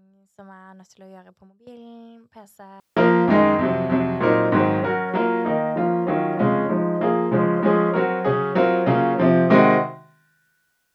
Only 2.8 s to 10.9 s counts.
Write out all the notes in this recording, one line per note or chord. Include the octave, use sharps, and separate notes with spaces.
F3 A#3 F4 A#4
F#2 D#3 G#3 D#4
F2 C3 F#3
F2 C3 F#3
A#2 F#3 C4 D#4 A#4
G#2 D#3 F#3 C4
F#3 C#4 F#4 A#4
F#3 A#3 F4 A#4
D#3 A#3 D#4
F3 A#3 C#4 F4
D#3 F#3 C#4 F4
F2 C#3 G#3 C#4 F4
F3 G#3 D#4
F3 A#3 F4 G#4
C#3 F3 G#3 C#4
F3 G#3 C#4 G#4
F#3 C4 F#4 A#4
C#3 F#3 C#4 G#4
F#3 C4 F4 A#4
C#3 F#3 A#3 C#4 F4
C3 F3 C4
C3 D#3 G#3 C4 F#4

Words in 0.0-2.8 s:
som jeg er nødt til å gjøre på mobilen, PC,